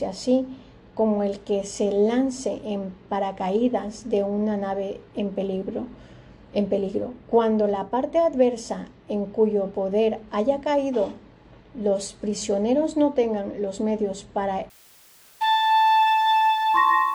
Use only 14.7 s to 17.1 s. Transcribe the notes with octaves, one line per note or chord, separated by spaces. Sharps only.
A5
C6 C#6 A#6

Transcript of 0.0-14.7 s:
así como el que se lance en paracaídas de una nave en peligro en peligro. Cuando la parte adversa en cuyo poder haya caído los prisioneros no tengan los medios para